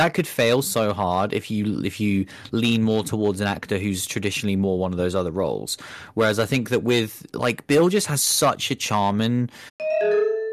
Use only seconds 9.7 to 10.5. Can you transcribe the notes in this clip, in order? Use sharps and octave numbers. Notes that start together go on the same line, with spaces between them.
D#5
E5
G#4
A4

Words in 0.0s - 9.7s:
That could fail so hard if you if you lean more towards an actor who's traditionally more one of those other roles. Whereas I think that with like Bill just has such a charming